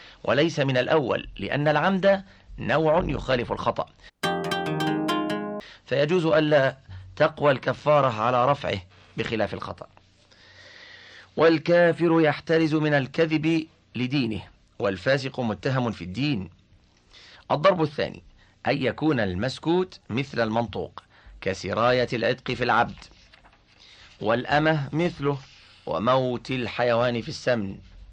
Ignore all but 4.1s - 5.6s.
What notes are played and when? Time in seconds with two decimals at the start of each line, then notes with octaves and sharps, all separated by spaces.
4.23 F2 G4
4.44 F2
4.51 G4
4.66 D#3
4.80 G4
4.87 G#3
5.08 G#3 F4
5.30 G#3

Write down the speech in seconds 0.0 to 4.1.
وليس من الأول لأن العمد نوع يخالف الخطأ.